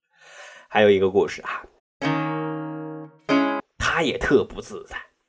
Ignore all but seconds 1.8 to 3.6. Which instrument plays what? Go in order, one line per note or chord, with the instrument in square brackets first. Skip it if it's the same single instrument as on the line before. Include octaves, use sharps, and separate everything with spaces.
[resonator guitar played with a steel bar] D#3 A#3 C#4
G#3 C#4 E4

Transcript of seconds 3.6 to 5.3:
他也特不自在。